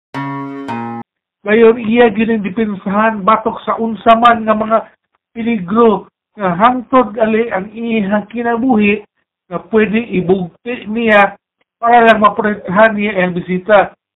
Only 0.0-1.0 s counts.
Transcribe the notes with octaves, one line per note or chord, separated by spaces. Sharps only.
C#3
A#2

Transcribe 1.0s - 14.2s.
gayon iya gining depensahan batok sa unsa man nga mga peligro nga hangtod ali ang iyang kinabuhi nga pwede ibugti niya para lang maprotektahan niya ang bisita.